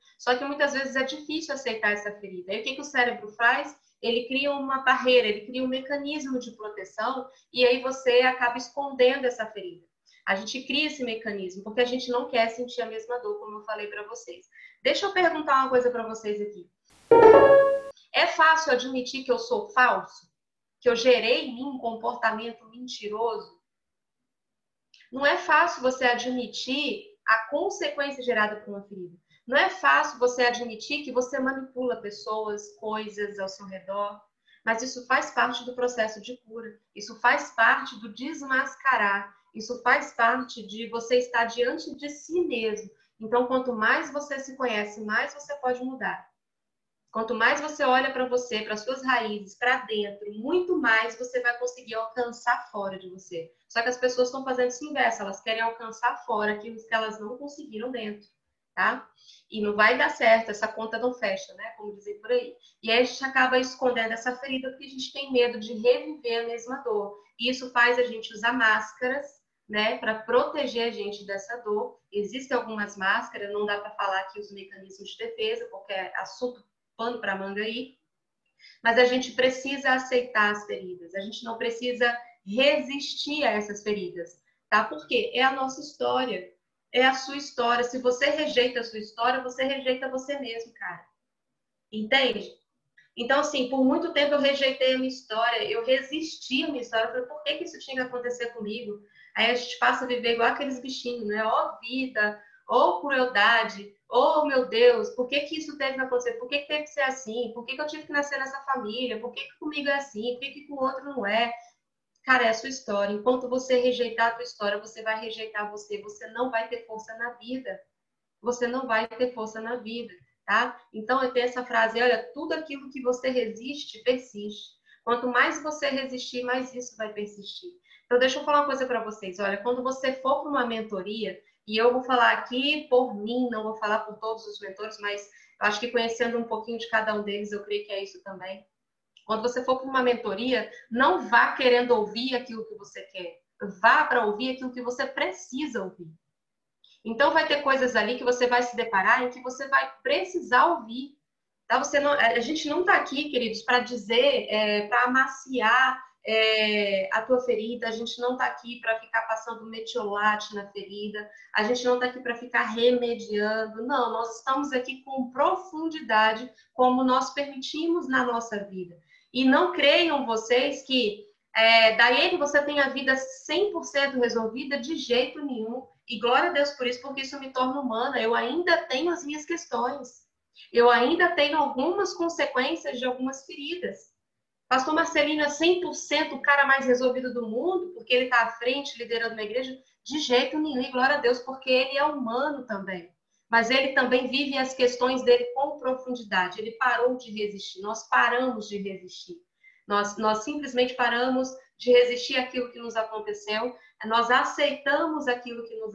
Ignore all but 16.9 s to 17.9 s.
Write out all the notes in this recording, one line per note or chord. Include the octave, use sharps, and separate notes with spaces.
A#4
A4
C#5